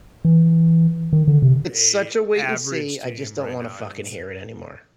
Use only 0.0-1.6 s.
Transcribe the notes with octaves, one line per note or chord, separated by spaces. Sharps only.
E3
D#3
D3
C3